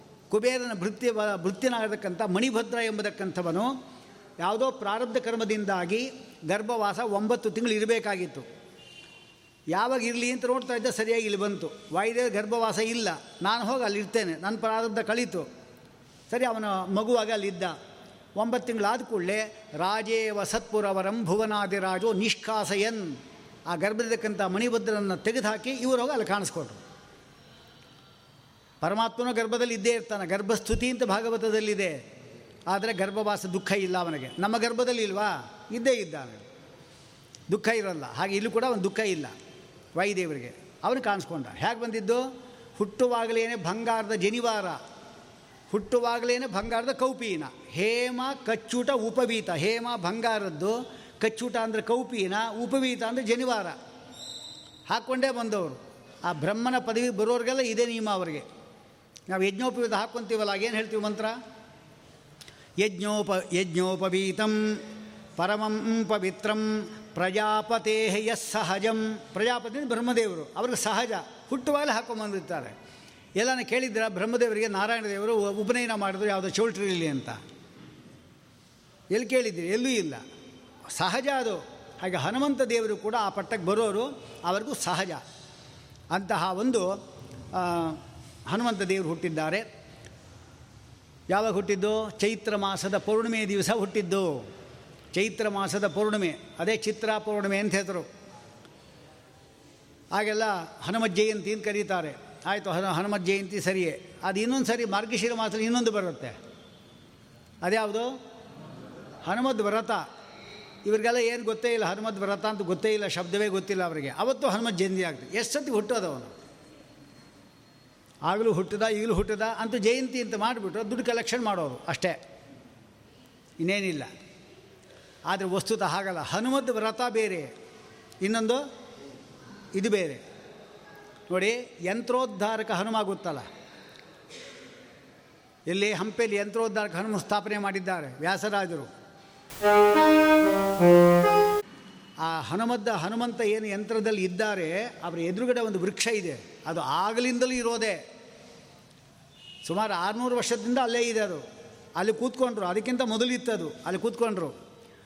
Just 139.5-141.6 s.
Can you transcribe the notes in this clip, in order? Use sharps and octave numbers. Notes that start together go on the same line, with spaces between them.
G#3
D#4
G3
F3
G#4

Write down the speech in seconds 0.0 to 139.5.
ಕುಬೇರನ ಭೃತ್ಯ ಭೃತ್ಯನಾಗತಕ್ಕಂಥ ಮಣಿಭದ್ರ ಎಂಬತಕ್ಕಂಥವನು ಯಾವುದೋ ಪ್ರಾರಬ್ಧ ಕರ್ಮದಿಂದಾಗಿ ಗರ್ಭವಾಸ ಒಂಬತ್ತು ತಿಂಗಳು ಇರಬೇಕಾಗಿತ್ತು. ಯಾವಾಗ ಇರಲಿ ಅಂತ ನೋಡ್ತಾ ಇದ್ದ ಸರಿಯಾಗಿ ಇಲ್ಲಿ ಬಂತು. ವೈದ್ಯ ಗರ್ಭವಾಸ ಇಲ್ಲ. ನಾನು ಹೋಗಿ ಅಲ್ಲಿರ್ತೇನೆ ನನ್ನ ಪ್ರಾರಬ್ಧ ಕಳೀತು. ಸರಿ, ಅವನ ಮಗುವಾಗ ಅಲ್ಲಿದ್ದ ಒಂಬತ್ತು ತಿಂಗಳಾದ ಕೂಡಲೇ ವಸತ್ಪುರ ಸತ್ಪುರವರಂ ಭುವನಾದಿರಾಜೋ ನಿಷ್ಕಾಸಯನ್. ಆ ಗರ್ಭದಕ್ಕಂಥ ಮಣಿಭದ್ರನನ್ನು ತೆಗೆದುಹಾಕಿ ಇವರು ಹೋಗಿ ಅಲ್ಲಿ ಕಾಣಿಸ್ಕೊಟ್ರು ಪರಮಾತ್ಮನ ಗರ್ಭದಲ್ಲಿ ಇದ್ದೇ ಇರ್ತಾನೆ. ಗರ್ಭಸ್ತುತಿ ಅಂತ ಭಾಗವತದಲ್ಲಿದೆ. ಆದರೆ ಗರ್ಭವಾಸ ದುಃಖ ಇಲ್ಲ ಅವನಿಗೆ. ನಮ್ಮ ಗರ್ಭದಲ್ಲಿ ಇಲ್ವಾ? ಇದ್ದೇ ಇದ್ದಾನೆ. ದುಃಖ ಇರಲ್ಲ. ಹಾಗೆ ಇಲ್ಲೂ ಕೂಡ ಒಂದು ದುಃಖ ಇಲ್ಲ. ವಾಯುದೇವರಿಗೆ ಅವನು ಕಾಣಿಸ್ಕೊಂಡ. ಹೇಗೆ ಬಂದಿದ್ದು? ಹುಟ್ಟುವಾಗಲೇನೆ ಬಂಗಾರದ ಜನಿವಾರ. ಹುಟ್ಟುವಾಗಲೇನೆ ಬಂಗಾರದ ಕೌಪೀನ. ಹೇಮ ಕಚ್ಚೂಟ ಉಪವೀತ. ಹೇಮ ಬಂಗಾರದ್ದು ಕಚ್ಚೂಟ ಅಂದರೆ ಕೌಪೀನ, ಉಪವೀತ ಅಂದರೆ ಜನಿವಾರ. ಹಾಕ್ಕೊಂಡೇ ಬಂದವರು. ಆ ಬ್ರಹ್ಮನ ಪದವಿ ಬರೋರಿಗೆಲ್ಲ ಇದೇ ನಿಯಮ ಅವರಿಗೆ. ನಾವು ಯಜ್ಞೋಪವೀತ ಹಾಕ್ಕೊಂತೀವಲ್ಲ ಏನು ಹೇಳ್ತೀವಿ ಮಂತ್ರ? ಯಜ್ಞೋಪ ಯಜ್ಞೋಪವೀತಂ ಪರಮಂ ಪವಿತ್ರಂ ಪ್ರಜಾಪತೇಹ ಸಹಜಂ ಪ್ರಜಾಪತಿ ಬ್ರಹ್ಮದೇವರು, ಅವ್ರಿಗೆ ಸಹಜ, ಹುಟ್ಟುವಾಗಲೇ ಹಾಕೊಂಬಂದಿರ್ತಾರೆ ಎಲ್ಲನ ಕೇಳಿದ್ರ ಬ್ರಹ್ಮದೇವರಿಗೆ ನಾರಾಯಣ ದೇವರು ಉಪನಯನ ಮಾಡಿದ್ರು, ಯಾವುದೋ ಚೌಲ್ಟ್ರಿಲಿ ಅಂತ. ಎಲ್ಲಿ ಕೇಳಿದ್ದೀರಿ? ಎಲ್ಲೂ ಇಲ್ಲ. ಸಹಜ ಅದು. ಹಾಗೆ ಹನುಮಂತ ದೇವರು ಕೂಡ ಆ ಪಟ್ಟಕ್ಕೆ ಬರೋರು, ಅವ್ರಿಗೂ ಸಹಜ. ಅಂತಹ ಒಂದು ಹನುಮಂತ ದೇವರು ಹುಟ್ಟಿದ್ದಾರೆ. ಯಾವಾಗ ಹುಟ್ಟಿದ್ದು? ಚೈತ್ರ ಮಾಸದ ಪೌರ್ಣಿಮೆ ದಿವಸ ಹುಟ್ಟಿದ್ದು. ಚೈತ್ರ ಮಾಸದ ಪೌರ್ಣಿಮೆ. ಅದೇ ಚಿತ್ರ ಪೌರ್ಣಿಮೆ ಅಂತ ಹೇಳ್ತರು. ಹಾಗೆಲ್ಲ ಹನುಮತ್ ಜಯಂತಿ ಅಂತ ಕರೀತಾರೆ. ಆಯಿತು, ಹನು, ಹನುಮತ್ ಜಯಂತಿ ಸರಿಯೇ. ಅದು ಇನ್ನೊಂದು ಸರಿ ಮಾರ್ಗಶಿರ ಮಾಸದಲ್ಲಿ ಇನ್ನೊಂದು ಬರುತ್ತೆ. ಅದ್ಯಾವುದು? ಹನುಮದ್ ವ್ರತ. ಇವರಿಗೆಲ್ಲ ಏನು ಗೊತ್ತೇ ಇಲ್ಲ, ಹನುಮದ್ ವ್ರತ ಅಂತ ಗೊತ್ತೇ ಇಲ್ಲ, ಶಬ್ದವೇ ಗೊತ್ತಿಲ್ಲ ಅವರಿಗೆ. ಅವತ್ತು ಹನುಮತ್ ಜಯಂತಿ ಆಗ್ತದೆ. ಎಷ್ಟು ಸತಿ ಹುಟ್ಟೋದವನು ಆಗಲೂ ಹುಟ್ಟದ, ಈಗಲೂ ಹುಟ್ಟದ ಅಂತ ಜಯಂತಿ ಅಂತ ಮಾಡಿಬಿಟ್ರೆ, ದುಡ್ಡು ಕಲೆಕ್ಷನ್ ಮಾಡೋರು ಅಷ್ಟೇ. ಇನ್ನೇನಿಲ್ಲ. ಆದರೆ ವಸ್ತುತ ಹಾಗಲ್ಲ. ಹನುಮದ್ ವ್ರತ ಬೇರೆ. ಇನ್ನೊಂದು, ಇದು ಬೇರೆ. ನೋಡಿ, ಯಂತ್ರೋದ್ಧಾರಕ ಹನುಮ ಗೊತ್ತಲ್ಲ? ಇಲ್ಲಿ ಹಂಪೆಯಲ್ಲಿ ಯಂತ್ರೋದ್ಧಾರಕ ಹನುಮ ಸ್ಥಾಪನೆ ಮಾಡಿದ್ದಾರೆ ವ್ಯಾಸರಾಜರು.